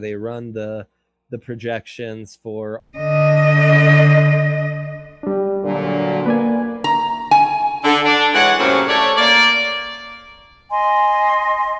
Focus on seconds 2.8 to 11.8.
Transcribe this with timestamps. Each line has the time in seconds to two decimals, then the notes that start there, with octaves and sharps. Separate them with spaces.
2.98 D3 D#5
5.23 G3 D4
5.64 A#2 D3 F#3
6.26 A#3 B4 D5 G#5
6.84 A#5
7.31 G#5
7.84 D3
8.05 D4
8.34 E3 G#3 C#5 F#5
8.59 F#2 A2 C3 A#3 C4 C#4
8.89 A3 C#5 D5
9.17 A#3 D5
10.71 D#5 G#5 C6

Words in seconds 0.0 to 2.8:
they run the the projections for